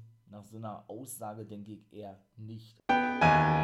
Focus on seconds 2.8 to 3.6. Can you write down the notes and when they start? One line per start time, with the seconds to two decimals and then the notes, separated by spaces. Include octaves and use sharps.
2.89 B3 G5
3.21 D#2 G#5